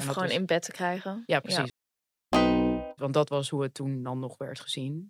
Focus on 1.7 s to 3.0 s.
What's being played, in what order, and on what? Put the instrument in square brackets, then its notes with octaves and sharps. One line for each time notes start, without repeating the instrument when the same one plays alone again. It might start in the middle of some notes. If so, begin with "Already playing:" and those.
[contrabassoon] B1 [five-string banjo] C4 D#4 B4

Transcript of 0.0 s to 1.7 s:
Of En dat gewoon was- in bed te krijgen. Ja, precies.